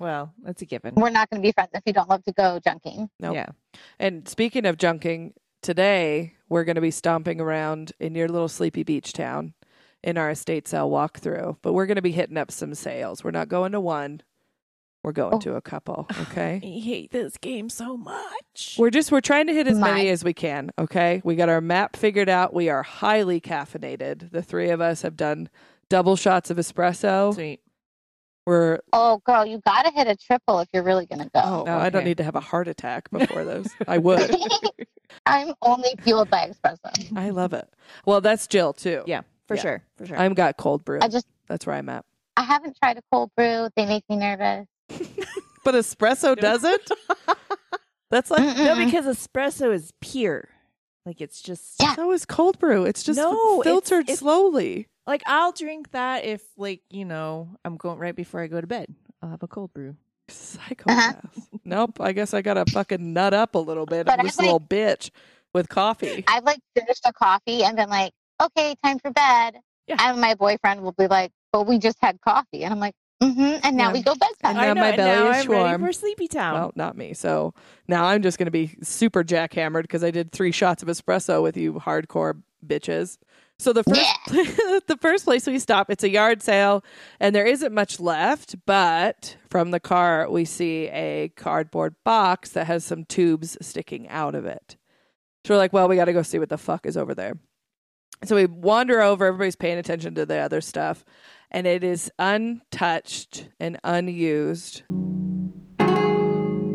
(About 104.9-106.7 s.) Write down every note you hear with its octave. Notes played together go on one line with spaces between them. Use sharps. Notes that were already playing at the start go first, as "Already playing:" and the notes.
Already playing: F#2 D#3 F#3
G#2 D#3 F#3 G#4
F#4
G#4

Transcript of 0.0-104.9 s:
Well, that's a given. We're not going to be friends if you don't love to go junking. Nope. Yeah. And speaking of junking, today we're going to be stomping around in your little sleepy beach town in our estate sale walkthrough. But we're going to be hitting up some sales. We're not going to one. We're going Oh. to a couple. Okay. I hate this game so much. We're just we're trying to hit as many as we can. Okay. We got our map figured out. We are highly caffeinated. The three of us have done double shots of espresso. Sweet. We're Oh, girl, you got to hit a triple if you're really going to go. oh, no, I don't need to have a heart attack before those. I would. I'm only fueled by espresso. I love it. Well, that's Jill too. Yeah, for Yeah. sure. For sure. I'm got cold brew. I just That's where I'm at. I haven't tried a cold brew. They make me nervous. But espresso doesn't. That's like no, Mm-mm. because espresso is pure. Like it's just Yeah. so is cold brew. It's just No, filtered it's- slowly. like I'll drink that if like, you know, I'm going right before I go to bed. I'll have a cold brew. Psychopath. Uh-huh. nope. I guess I gotta fucking nut up a little bit. But I'm I this like- little bitch with coffee. I've like finished a coffee and been like, okay, time for bed. Yeah. And my boyfriend will be like, but we just had coffee. And I'm like, mm-hmm. And now Yeah. we go bedtime. And now my and belly now is I'm ready warm. for Sleepy Town. Well, not me. So now I'm just gonna be super jackhammered because I did three shots of espresso with you hardcore bitches. So the first the first place we stop, it's a yard sale, and there isn't much left. But from the car, we see a cardboard box that has some tubes sticking out of it. So we're like, well, we got to go see what the fuck is over there. So we wander over. Everybody's paying attention to the other stuff, and it is untouched and unused.